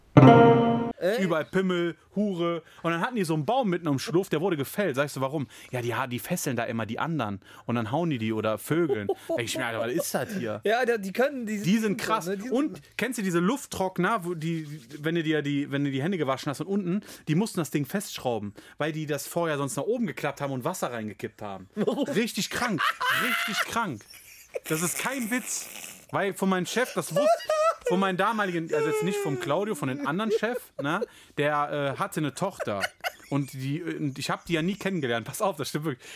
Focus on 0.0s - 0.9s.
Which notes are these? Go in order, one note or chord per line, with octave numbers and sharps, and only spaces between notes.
D3
C3
A#3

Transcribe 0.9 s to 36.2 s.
Überall Pimmel, Hure. Und dann hatten die so einen Baum mitten am Schluff, der wurde gefällt. Sagst du, warum? Ja, die, die fesseln da immer die anderen. Und dann hauen die die oder vögeln. Denk ich mir, Alter, was ist das hier? Ja, die können. Die, Die sind krass. ne, die sind- Und kennst du diese Lufttrockner, wo die, wenn du dir die, wenn du die Hände gewaschen hast und unten, die mussten das Ding festschrauben, weil die das vorher sonst nach oben geklappt haben und Wasser reingekippt haben. Richtig krank. Richtig krank. Das ist kein Witz. Weil von meinem Chef, das wusste, von meinem damaligen, also jetzt nicht vom Claudio, von den anderen Chef, ne, der äh, hatte eine Tochter. Und, die, und ich habe die ja nie kennengelernt. Pass auf, das stimmt wirklich.